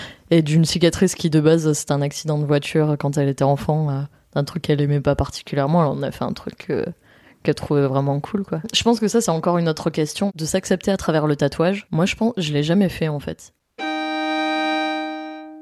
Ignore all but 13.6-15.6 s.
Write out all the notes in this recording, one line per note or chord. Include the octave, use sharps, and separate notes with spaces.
D#4 G5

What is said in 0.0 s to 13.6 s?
Et d'une cicatrice qui de base c'était un accident de voiture quand elle était enfant, euh, d'un truc qu'elle aimait pas particulièrement. Alors on a fait un truc euh, qu'elle trouvait vraiment cool quoi. Je pense que ça c'est encore une autre question de s'accepter à travers le tatouage. Moi je pense je l'ai jamais fait en fait.